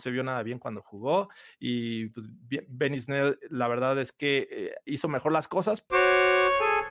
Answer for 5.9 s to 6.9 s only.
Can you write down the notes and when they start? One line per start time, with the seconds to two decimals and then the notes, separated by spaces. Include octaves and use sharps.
5.92 F#4 C5 C#5 D6
6.60 G#4 A4 G#5